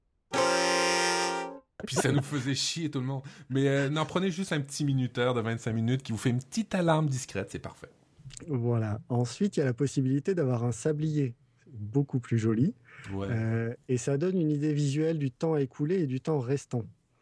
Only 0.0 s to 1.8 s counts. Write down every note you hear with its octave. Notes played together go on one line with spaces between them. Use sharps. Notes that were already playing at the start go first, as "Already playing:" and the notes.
F3 C#4 G4 A4 A#4 C5